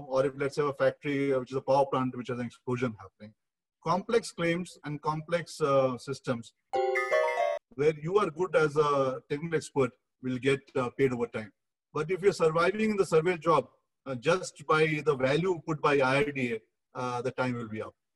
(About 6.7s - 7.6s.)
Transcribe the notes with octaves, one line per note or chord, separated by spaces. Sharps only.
F#4 G4 C5 G5
D#6 A6 B6 C7
B4 C#5 D#5 C#6 A6 B6
A#5 C7
D5 E5 F5